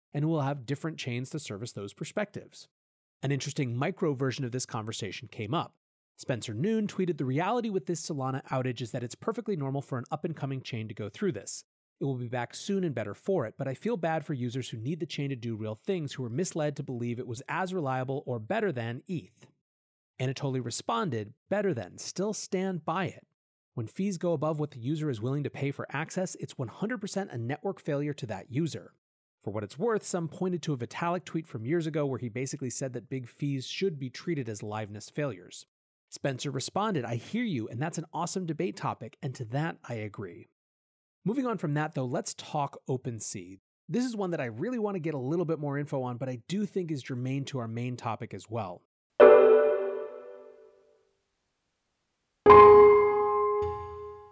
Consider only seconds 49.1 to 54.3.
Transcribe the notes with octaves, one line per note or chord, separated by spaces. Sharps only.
G4 A4 B4 D5
G#4 C6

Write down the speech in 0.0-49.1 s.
and who will have different chains to service those perspectives. An interesting micro version of this conversation came up. Spencer Noon tweeted The reality with this Solana outage is that it's perfectly normal for an up and coming chain to go through this. It will be back soon and better for it, but I feel bad for users who need the chain to do real things who were misled to believe it was as reliable or better than ETH. Anatoly responded, Better than, still stand by it. When fees go above what the user is willing to pay for access, it's 100% a network failure to that user. For what it's worth, some pointed to a Vitalik tweet from years ago where he basically said that big fees should be treated as liveness failures. Spencer responded, I hear you, and that's an awesome debate topic, and to that I agree. Moving on from that, though, let's talk OpenSea. This is one that I really want to get a little bit more info on, but I do think is germane to our main topic as well.